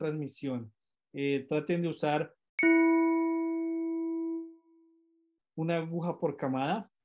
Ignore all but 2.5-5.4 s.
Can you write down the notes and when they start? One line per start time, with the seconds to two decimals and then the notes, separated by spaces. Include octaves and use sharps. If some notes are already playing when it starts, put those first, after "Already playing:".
2.59 E4 C#7